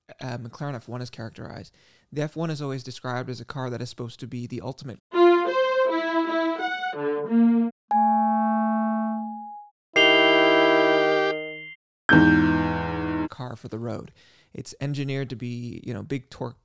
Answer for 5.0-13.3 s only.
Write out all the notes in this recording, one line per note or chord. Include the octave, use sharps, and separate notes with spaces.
F4
C5
E4
E4
F#5
D3
A#3
A3 G#5
D#3 E4 G4 C7 F7 G7
E2 G#2 G6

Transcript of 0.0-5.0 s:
uh, McLaren F1 is characterized. The F1 is always described as a car that is supposed to be the ultimate